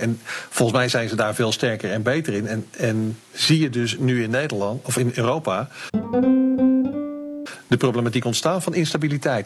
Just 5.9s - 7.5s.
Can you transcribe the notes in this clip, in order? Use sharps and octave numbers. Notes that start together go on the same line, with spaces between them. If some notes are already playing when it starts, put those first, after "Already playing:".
A3
A#3
B3
C4
C4
C#4
D4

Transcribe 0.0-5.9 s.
En volgens mij zijn ze daar veel sterker en beter in. En, en zie je dus nu in Nederland of in Europa